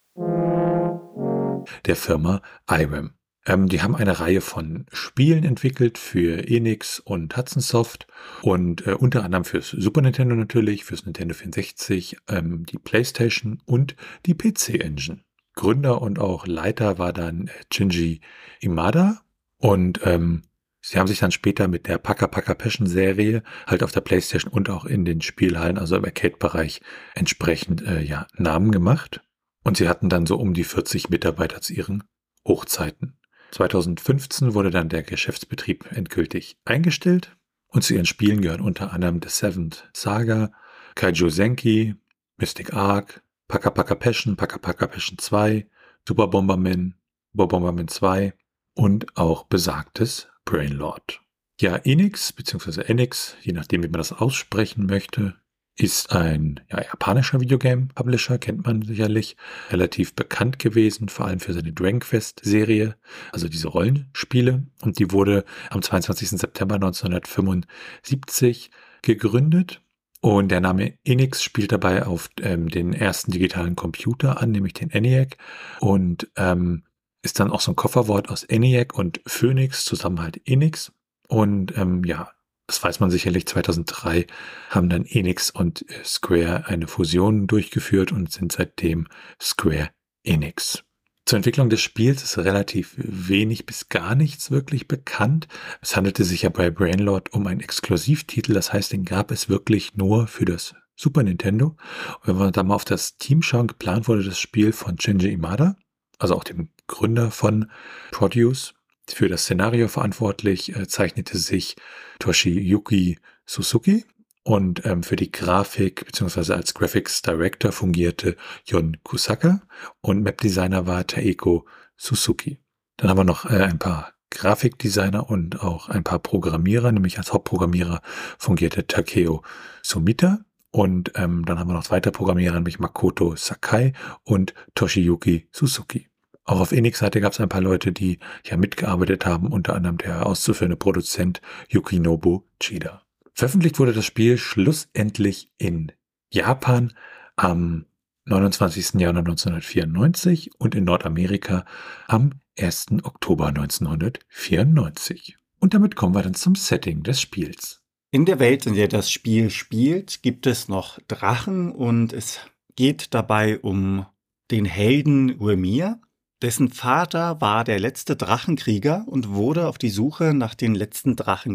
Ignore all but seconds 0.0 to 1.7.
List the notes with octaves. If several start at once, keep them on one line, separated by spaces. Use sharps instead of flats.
E3 F3 G#3
C#3 F#3 G#3 A#3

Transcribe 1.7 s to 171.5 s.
der Firma IRAM. Ähm, die haben eine Reihe von Spielen entwickelt für Enix und Hudson Soft und äh, unter anderem fürs Super Nintendo natürlich, fürs Nintendo 64, ähm, die PlayStation und die PC Engine. Gründer und auch Leiter war dann Shinji Imada. Und ähm, sie haben sich dann später mit der Paka Paka Passion Serie halt auf der Playstation und auch in den Spielhallen, also im Arcade-Bereich entsprechend äh, ja Namen gemacht. Und sie hatten dann so um die 40 Mitarbeiter zu ihren Hochzeiten. 2015 wurde dann der Geschäftsbetrieb endgültig eingestellt. Und zu ihren Spielen gehören unter anderem The Seventh Saga, Kaiju Senki, Mystic Arc, Paka Paka Passion, Paka Paka Passion 2, Super Bomberman, Super Bomberman 2 und auch besagtes Brainlord. Ja, Enix bzw. Enix, je nachdem wie man das aussprechen möchte, ist ein ja, japanischer Videogame-Publisher, kennt man sicherlich, relativ bekannt gewesen, vor allem für seine Dragon Quest-Serie, also diese Rollenspiele. Und die wurde am 22. September 1975 gegründet und der Name Enix spielt dabei auf ähm, den ersten digitalen Computer an, nämlich den ENIAC. Und ähm, ist dann auch so ein Kofferwort aus ENIAC und Phoenix, zusammen halt Enix. Und ähm, ja, das weiß man sicherlich, 2003 haben dann Enix und äh, Square eine Fusion durchgeführt und sind seitdem Square Enix. Zur Entwicklung des Spiels ist relativ wenig bis gar nichts wirklich bekannt. Es handelte sich ja bei Brainlord um einen Exklusivtitel, das heißt, den gab es wirklich nur für das Super Nintendo. Und wenn wir da mal auf das Team schauen, geplant wurde das Spiel von Shinji Imada, also auch dem Gründer von Produce. Für das Szenario verantwortlich äh, zeichnete sich Toshiyuki Suzuki, und ähm, für die Grafik beziehungsweise als Graphics Director fungierte Jon Kusaka und Map-Designer war Taeko Suzuki. Dann haben wir noch äh, ein paar Grafikdesigner und auch ein paar Programmierer, nämlich als Hauptprogrammierer fungierte Takeo Sumita und ähm, dann haben wir noch weiter Programmierer, nämlich Makoto Sakai und Toshiyuki Suzuki. Auch auf Enix-Seite gab es ein paar Leute, die ja mitgearbeitet haben, unter anderem der auszuführende Produzent Yukinobu Chida. Veröffentlicht wurde das Spiel schlussendlich in Japan am 29. Januar 1994 und in Nordamerika am 1. Oktober 1994. Und damit kommen wir dann zum Setting des Spiels. In der Welt, in der das Spiel spielt, gibt es noch Drachen und es geht dabei um den Helden Uemir. Dessen Vater war der letzte Drachenkrieger und wurde auf die Suche nach den letzten Drachen